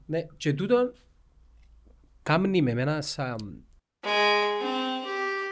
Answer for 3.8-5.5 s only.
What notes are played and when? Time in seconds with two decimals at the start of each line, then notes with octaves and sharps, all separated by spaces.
4.04 G#3
4.61 C4
5.05 G4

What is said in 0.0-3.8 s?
Ναι, και τούτο κάμνει με εμένα σαν